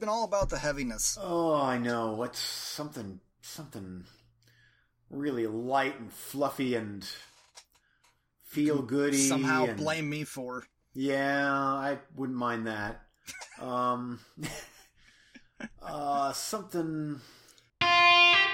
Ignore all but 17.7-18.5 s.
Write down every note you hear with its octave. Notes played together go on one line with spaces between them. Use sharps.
F4
G4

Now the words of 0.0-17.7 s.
been all about the heaviness. Oh, I know. What's something something really light and fluffy and feel goody. Somehow and, blame me for. Yeah, I wouldn't mind that. um, uh, something.